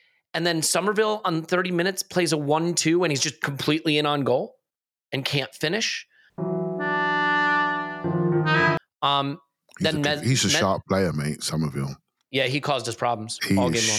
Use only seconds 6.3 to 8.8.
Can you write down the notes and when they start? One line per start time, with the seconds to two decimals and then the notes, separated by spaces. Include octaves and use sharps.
6.38 E3 F#3
6.79 D4
8.04 D#3 F3
8.32 D#3 F3
8.46 D#4
8.57 D3 E3 E4